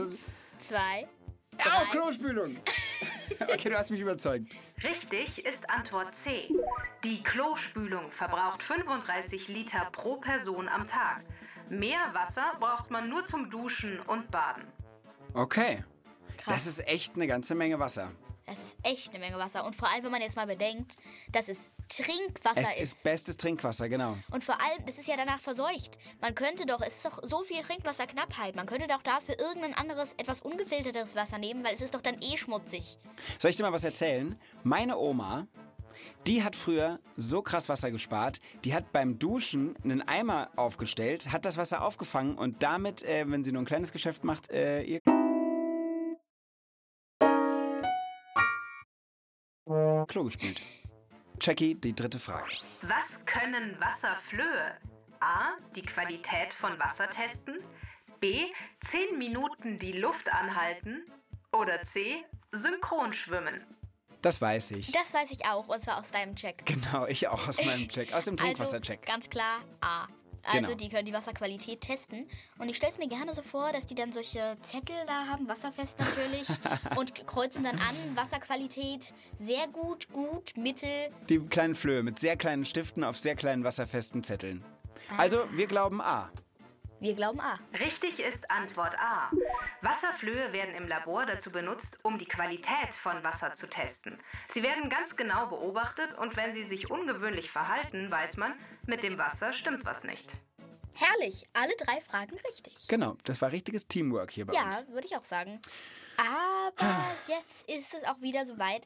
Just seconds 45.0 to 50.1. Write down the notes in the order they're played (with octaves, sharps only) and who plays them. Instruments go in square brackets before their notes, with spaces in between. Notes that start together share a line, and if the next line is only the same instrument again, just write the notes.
[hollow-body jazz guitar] C4 D#4 E4 F#4 D#5 A5
[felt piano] C#4 D#4 A#4 D#5 G#5
F#5
C#6 D6 F6 A#6 D7
[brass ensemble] D#3